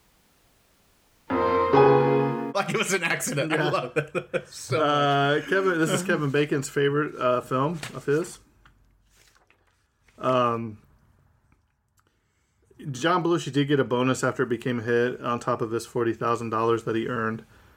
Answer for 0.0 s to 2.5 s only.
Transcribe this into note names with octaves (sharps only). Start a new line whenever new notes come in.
F2 A#4 C5
C#3 A#3 F4 G#4 B4 G#5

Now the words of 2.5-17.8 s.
Like it was an accident. I love that. so Uh, Kevin, this is Kevin Bacon's favorite uh, film of his. Um, John Belushi did get a bonus after it became a hit, on top of his forty thousand dollars that he earned.